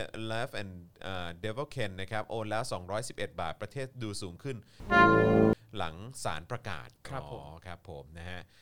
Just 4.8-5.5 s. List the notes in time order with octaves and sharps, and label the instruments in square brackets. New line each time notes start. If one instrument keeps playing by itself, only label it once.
[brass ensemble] A1 A2 G3 F4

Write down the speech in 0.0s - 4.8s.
Love and อ่า Devil Ken นะครับโอนแล้ว 211 บาทประเทศดูสูงขึ้น